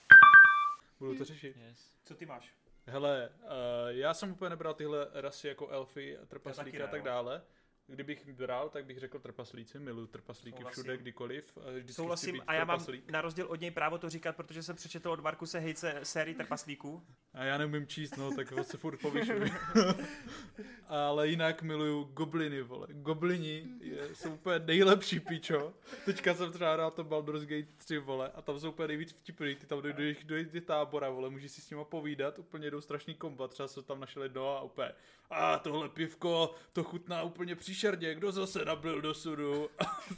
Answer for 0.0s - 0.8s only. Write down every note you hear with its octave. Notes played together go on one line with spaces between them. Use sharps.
G6
D6
G6
D6